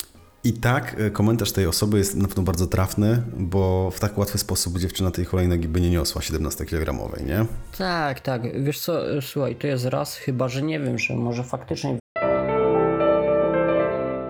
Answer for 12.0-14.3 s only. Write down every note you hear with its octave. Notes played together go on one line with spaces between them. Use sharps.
E5
C2 D5
A4
C3 E3 C4
G4
C2 D5
D5
C3 E3 C4
C5
D5
C2 E5